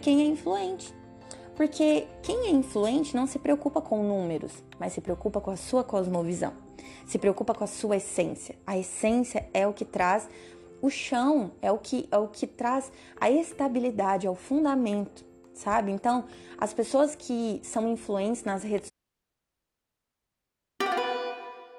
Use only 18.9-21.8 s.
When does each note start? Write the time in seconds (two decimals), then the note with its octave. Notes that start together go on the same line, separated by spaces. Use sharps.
20.80 G4
20.86 F#5
20.92 F4
20.97 B4